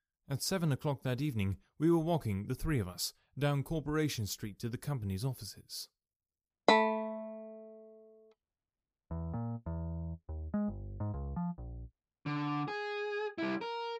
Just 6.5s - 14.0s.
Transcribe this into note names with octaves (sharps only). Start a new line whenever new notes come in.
A3 B5
E2
A#2
E2
D#2
G#3
G1
G#2
C#2
F3
A#1
D3
G#4
G3 E4
A#4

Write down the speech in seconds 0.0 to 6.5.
At seven o'clock that evening, we were walking, the three of us, down Corporation Street to the company's offices.